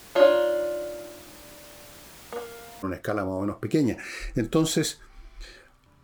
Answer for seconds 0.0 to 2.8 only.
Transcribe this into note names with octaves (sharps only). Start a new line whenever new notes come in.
D4 D#4 F4 C#5
A#3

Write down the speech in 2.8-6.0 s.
una escala más o menos pequeña. Entonces,